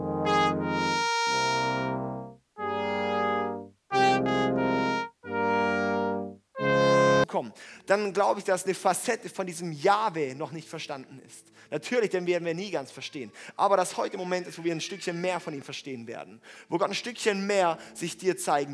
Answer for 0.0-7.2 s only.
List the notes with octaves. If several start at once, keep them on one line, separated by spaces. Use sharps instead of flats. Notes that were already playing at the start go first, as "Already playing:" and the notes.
Already playing: F2 D#3 G#3
G#4
A#4
C2 C3 G3 A#3
G2 G3 A#3 G#4
C2 C3 F3 G#3 G4
G#4
A#4
G2 G3 A#3 A#4
C#2 C#3 F3 G#3 C5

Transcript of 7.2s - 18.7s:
kommen, dann glaube ich, dass eine Facette von diesem Jahwe noch nicht verstanden ist. Natürlich, den werden wir nie ganz verstehen, aber dass heute im Moment ist, wo wir ein Stückchen mehr von ihm verstehen werden, wo Gott ein Stückchen mehr sich dir zeigen